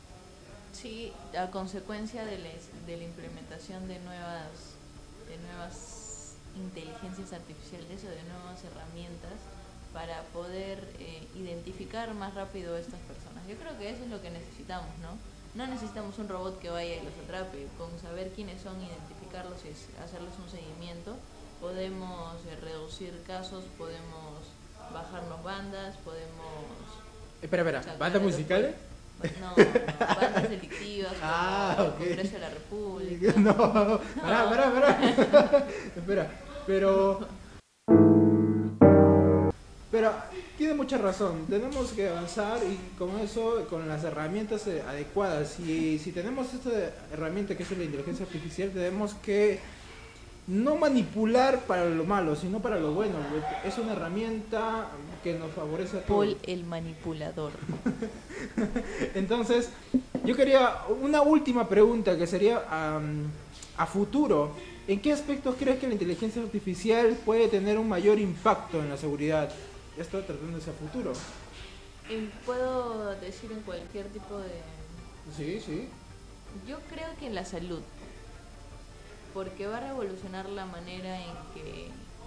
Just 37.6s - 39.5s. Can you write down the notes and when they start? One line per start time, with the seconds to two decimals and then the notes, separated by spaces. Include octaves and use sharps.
37.88 G#2 E3 A3
38.81 F#2 D#3 G3